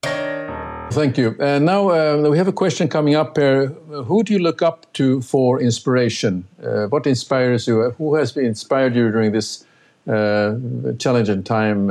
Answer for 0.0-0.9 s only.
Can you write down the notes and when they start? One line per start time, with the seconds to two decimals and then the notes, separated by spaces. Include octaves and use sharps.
0.03 D#3 D4 C#5 A#6
0.48 D#1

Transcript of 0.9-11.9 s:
thank you. And now uh, we have a question coming up here. Who do you look up to for inspiration? Uh, what inspires you? Who has inspired you during this uh, challenging time,